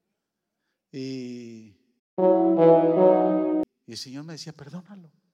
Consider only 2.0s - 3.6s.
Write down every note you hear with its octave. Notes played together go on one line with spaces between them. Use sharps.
F#3 E4
E3 D#4
F#3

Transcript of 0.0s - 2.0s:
Y,